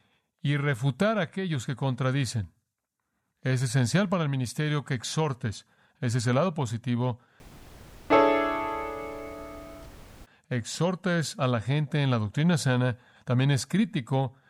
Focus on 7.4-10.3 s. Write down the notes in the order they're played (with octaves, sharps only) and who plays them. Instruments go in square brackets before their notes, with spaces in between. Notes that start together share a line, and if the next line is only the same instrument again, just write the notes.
[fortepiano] D4 E4 G#4 A4 C#5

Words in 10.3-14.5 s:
Exhortes a la gente en la doctrina sana. También es crítico